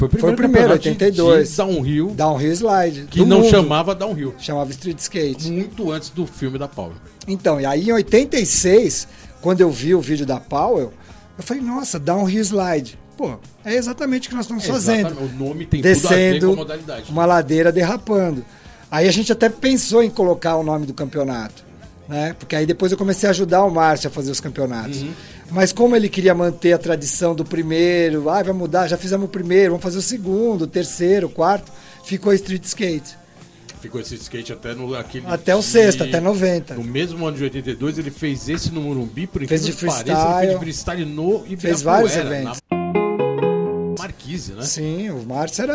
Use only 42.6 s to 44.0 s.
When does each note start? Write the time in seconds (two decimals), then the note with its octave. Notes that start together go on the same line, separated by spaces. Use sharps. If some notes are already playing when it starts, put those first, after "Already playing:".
42.72 F2 F4
42.95 G#3 F4 G#4
43.19 C#3 G#4 B4
43.38 A#4
43.42 F3 G#4 B4
43.66 F2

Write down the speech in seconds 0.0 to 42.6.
Foi o Foi primeiro, o primeiro, campeonato de- 82. De downhill, Downhill slide. que não mundo. chamava downhill. Chamava street skate. Muito antes do filme da Paula. Então, e aí em 86, quando eu vi o vídeo da Powell, eu falei, nossa, downhill slide. Pô, é exatamente o que nós estamos fazendo. Exatamente, O nome tem tudo Descendo a modalidade. uma ladeira derrapando. Aí a gente até pensou em colocar o nome do campeonato. Né? Porque aí depois eu comecei a ajudar o Márcio a fazer os campeonatos. Uhum. Mas como ele queria manter a tradição do primeiro, ah, vai mudar, já fizemos o primeiro, vamos fazer o segundo, o terceiro, o quarto, ficou street skate. Ficou esse skate até no aquele. Até o sexto, até 90. No mesmo ano de 82, ele fez esse no Morumbi, por Fez de pareça, ele fez freestyle. de freestyle no Ibirapuera, Fez vários na eventos.